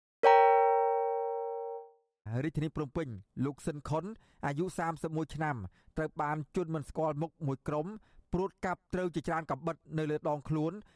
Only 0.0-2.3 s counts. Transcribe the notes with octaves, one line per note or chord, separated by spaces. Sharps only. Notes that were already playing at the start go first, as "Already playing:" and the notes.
A#4 C#5 G5 A#5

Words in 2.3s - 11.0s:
រាជធានីភ្នំពេញលោកស៊ិនខុនអាយុ 31ឆ្នាំ ត្រូវបានជន់មិនស្គាល់មុខមួយក្រុមព្រួតកាប់ត្រូវជាច្រើនកំបិតនៅលើដងខ្លួន